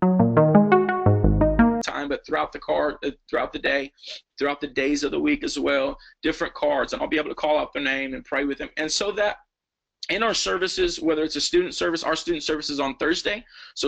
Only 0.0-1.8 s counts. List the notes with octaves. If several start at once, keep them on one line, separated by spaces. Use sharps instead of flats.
F#3
A#2
D#3
G#3
F#4
F#4
G#2
G#1
D#4
A#3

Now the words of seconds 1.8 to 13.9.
time, but throughout the card, uh, throughout the day, throughout the days of the week as well, different cards, and I'll be able to call out their name and pray with them, and so that in our services, whether it's a student service, our student service is on Thursday, so